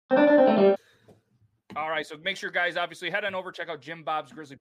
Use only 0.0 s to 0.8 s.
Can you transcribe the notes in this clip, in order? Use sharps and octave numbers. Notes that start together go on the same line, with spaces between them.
C4
D4
D4
C4
A3
G3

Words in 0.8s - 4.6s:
All right, so make sure, guys, obviously head on over, check out Jim Bob's Grizzly